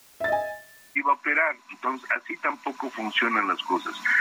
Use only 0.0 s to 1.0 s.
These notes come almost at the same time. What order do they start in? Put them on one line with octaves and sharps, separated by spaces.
E5 A6 D#5 G#5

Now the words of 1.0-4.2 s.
iba a operar. Entonces, así tampoco funcionan las cosas.